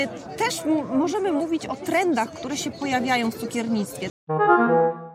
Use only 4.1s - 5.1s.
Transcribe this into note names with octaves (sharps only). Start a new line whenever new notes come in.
D#3
G#4
F4
A#3
E3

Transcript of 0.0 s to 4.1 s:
Też możemy mówić o trendach, które się pojawiają w cukiernictwie.